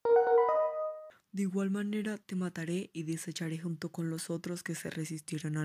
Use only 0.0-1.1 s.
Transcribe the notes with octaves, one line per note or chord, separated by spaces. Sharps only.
A#4
F#5
A#4
B5
D#5